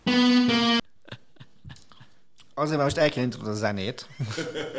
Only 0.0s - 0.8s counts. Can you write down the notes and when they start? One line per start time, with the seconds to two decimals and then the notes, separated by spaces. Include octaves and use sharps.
0.07 B3
0.49 A#3